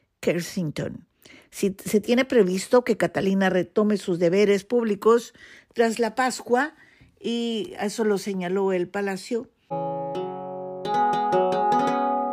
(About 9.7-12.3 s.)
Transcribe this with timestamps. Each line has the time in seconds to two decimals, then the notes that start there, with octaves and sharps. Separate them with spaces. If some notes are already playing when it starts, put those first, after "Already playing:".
Already playing: C#3 E3
10.15 F#3
10.85 G#3
10.94 B3
11.13 G#3
11.32 F#3
11.52 G#3
11.72 B3
11.79 C#4
11.87 B3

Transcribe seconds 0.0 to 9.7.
Kensington. Si, se tiene previsto que Catalina retome sus deberes públicos tras la Pascua, y eso lo señaló el Palacio.